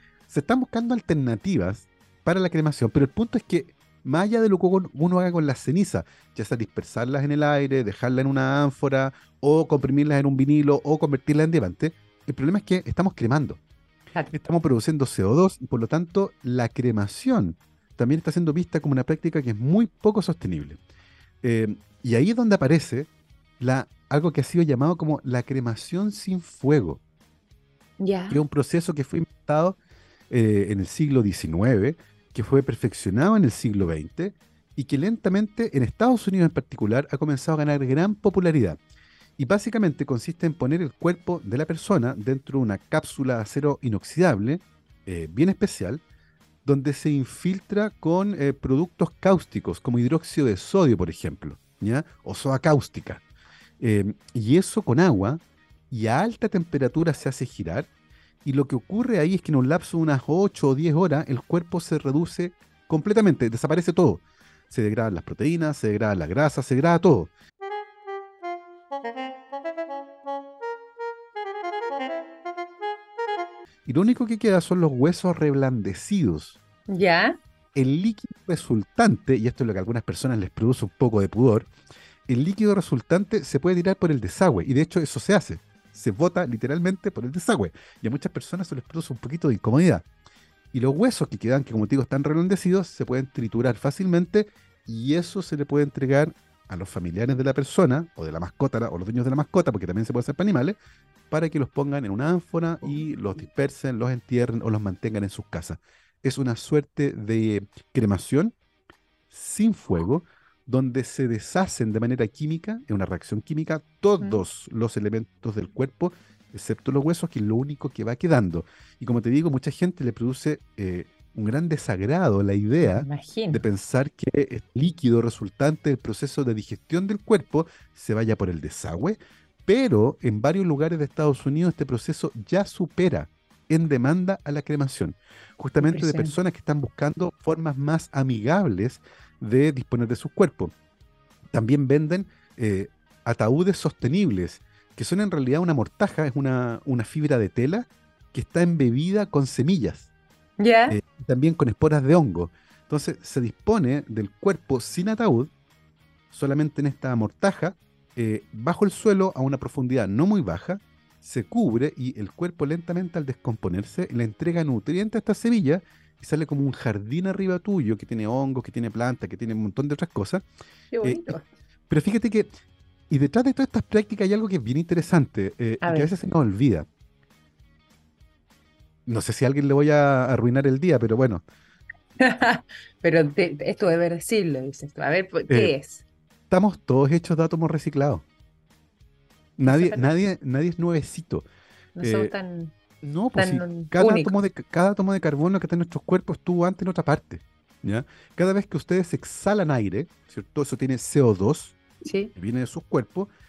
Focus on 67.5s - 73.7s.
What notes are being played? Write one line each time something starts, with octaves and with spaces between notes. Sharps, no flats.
G4
G#4
G4
F4
C#4
A#3
C4
C#4
E4
E4
C#4
C#4
A#4
A#4
G#4
G4
G#4
F4
G#4
A#4
C#4
C4
E4
F4
F4
G#4
A#4
G#4
F4